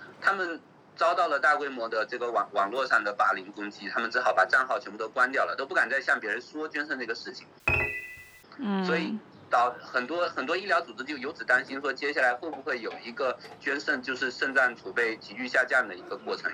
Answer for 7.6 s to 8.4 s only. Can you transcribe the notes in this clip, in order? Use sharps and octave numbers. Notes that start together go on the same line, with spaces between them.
D#7
E7
B6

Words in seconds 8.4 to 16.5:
嗯，所以导很多很多医疗组织就由此担心，说接下来会不会有一个捐肾就是肾脏储备急剧下降的一个过程？